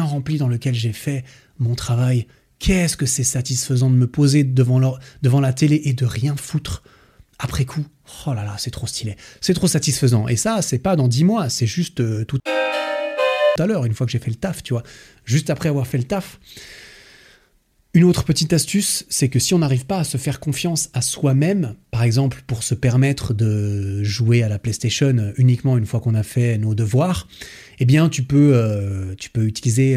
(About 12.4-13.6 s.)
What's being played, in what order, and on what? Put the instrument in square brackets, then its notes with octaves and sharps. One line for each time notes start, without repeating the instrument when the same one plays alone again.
[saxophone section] C4 C#4 D#4 [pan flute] C5
[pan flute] D5
[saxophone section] F#4 G#4 C5 [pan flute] D5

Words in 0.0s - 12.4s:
remplie dans laquelle j'ai fait mon travail, Qu'est-ce que c'est satisfaisant de me poser devant, la télé et de rien foutre? Après coup. Oh là là, c'est trop stylé. C'est trop satisfaisant. Et ça, c'est pas dans dix mois, c'est juste euh, tout